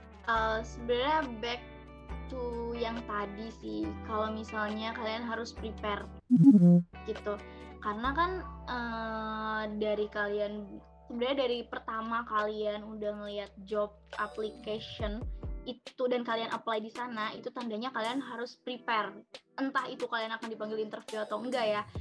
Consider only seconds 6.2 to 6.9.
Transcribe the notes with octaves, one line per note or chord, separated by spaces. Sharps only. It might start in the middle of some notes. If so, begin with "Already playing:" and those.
B3
E3
C#4
G#3
F3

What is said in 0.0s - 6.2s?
uh, sebenarnya back to yang tadi sih kalau misalnya kalian harus prepare